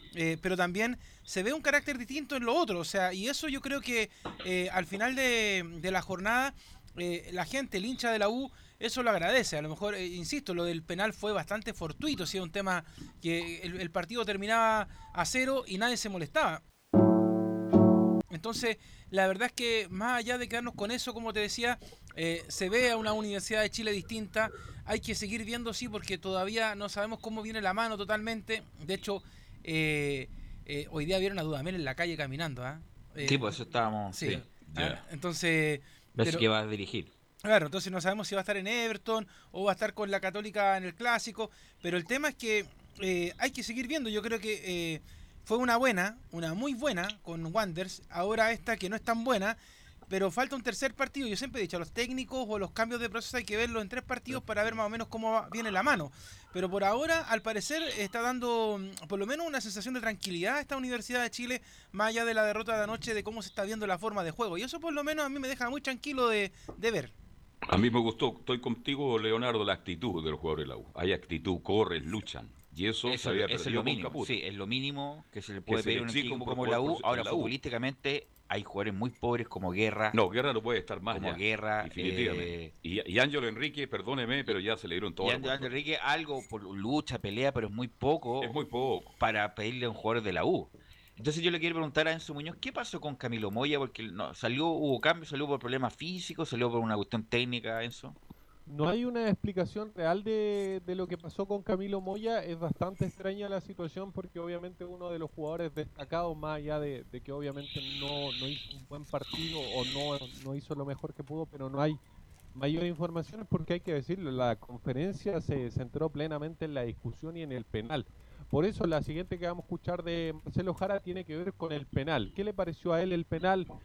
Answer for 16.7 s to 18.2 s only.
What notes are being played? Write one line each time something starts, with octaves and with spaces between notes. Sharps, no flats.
A2 F#3 A3 E4
A2 F#3 A3 E4